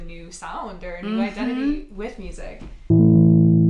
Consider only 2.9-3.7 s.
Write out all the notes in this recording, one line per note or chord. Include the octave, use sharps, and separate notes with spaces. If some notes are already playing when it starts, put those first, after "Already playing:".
Already playing: A2 E3 E4
A3
E3